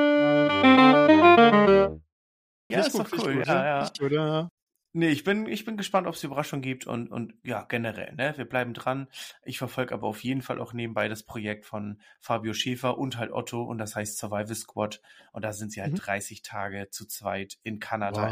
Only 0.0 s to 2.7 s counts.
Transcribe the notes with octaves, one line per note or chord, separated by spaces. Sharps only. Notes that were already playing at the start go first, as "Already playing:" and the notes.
Already playing: D4
D3
G2 D4
C4
D3 C4
D4
G2 D#4
F4
D3 A#3
G#3
D#2 G3